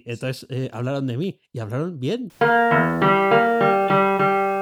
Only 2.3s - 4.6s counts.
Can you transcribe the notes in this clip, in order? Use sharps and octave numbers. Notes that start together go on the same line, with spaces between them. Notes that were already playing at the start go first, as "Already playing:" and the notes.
A#3
E2
G3
A#3
G3
G3
G3